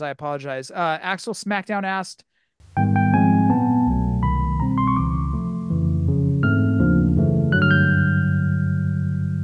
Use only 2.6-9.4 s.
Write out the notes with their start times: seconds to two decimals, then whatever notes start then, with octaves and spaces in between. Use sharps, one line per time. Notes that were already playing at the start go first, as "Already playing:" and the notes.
2.77 G#2 D#3 G3 B3 G5
2.96 G5
3.13 G#2 F3 G#3 C4 G#5
3.50 A#2 F#3 B3 A5
3.87 C2 B2 F#3 A3
4.23 C2 C3 D#3 B5
4.60 B2 G3 C4 A#5
4.78 C6
4.88 C#6
4.96 C#2 C#3 E3 D6
5.33 C3 F3 A3
5.70 F2 C#3 E3
6.06 F#2 C#3 F3
6.43 G#2 E3 A3 C4 F6
6.79 D#2 C#3 F3 A#3 D4
7.16 F#2 C#3 E3 A3
7.52 G2 D3 F#3 F#6
7.62 F6
7.71 G6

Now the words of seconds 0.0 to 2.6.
I apologize. Uh, Axel Smackdown asked,